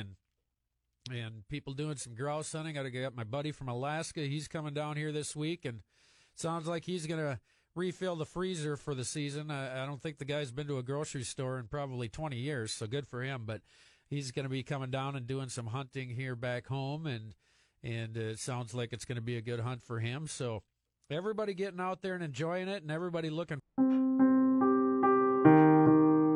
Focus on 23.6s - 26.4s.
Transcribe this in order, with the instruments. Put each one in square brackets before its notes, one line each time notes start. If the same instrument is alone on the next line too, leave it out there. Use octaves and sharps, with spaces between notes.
[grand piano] C4
C4
G4
G4
D#3
D#3